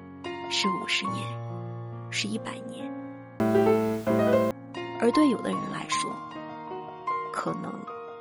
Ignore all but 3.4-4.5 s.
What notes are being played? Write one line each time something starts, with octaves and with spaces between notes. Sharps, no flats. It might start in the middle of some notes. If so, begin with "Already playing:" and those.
Already playing: A2 G3
G4
A4
A2 G3 C5
D#5
B4
C5